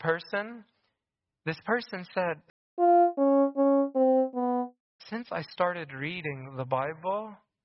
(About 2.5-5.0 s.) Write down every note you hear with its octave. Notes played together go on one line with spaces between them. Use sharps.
F4
C#4
C#4
C4
B3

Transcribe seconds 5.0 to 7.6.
Since I started reading the Bible,